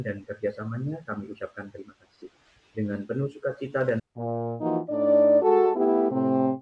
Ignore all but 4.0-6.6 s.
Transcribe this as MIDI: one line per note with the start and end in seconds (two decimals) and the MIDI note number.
4.17 4.55 46
4.61 4.79 52
4.61 4.79 53
4.61 4.79 58
4.61 4.79 63
4.61 4.79 65
4.61 4.79 66
4.90 5.41 45
4.90 5.41 62
4.90 5.41 63
4.90 5.41 74
5.42 5.71 56
5.42 5.71 66
5.42 5.71 69
5.76 6.12 57
5.76 6.12 59
5.76 6.12 64
5.76 6.12 67
6.12 6.51 45
6.12 6.51 48
6.12 6.51 60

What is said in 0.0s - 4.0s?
dan kerjasamanya kami ucapkan terima kasih. Dengan penuh sukacita dan